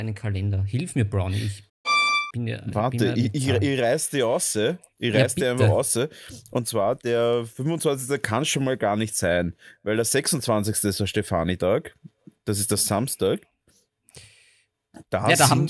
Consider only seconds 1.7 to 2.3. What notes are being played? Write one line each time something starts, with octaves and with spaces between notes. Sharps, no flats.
D6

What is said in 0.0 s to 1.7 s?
einen Kalender. Hilf mir, Brownie. Ich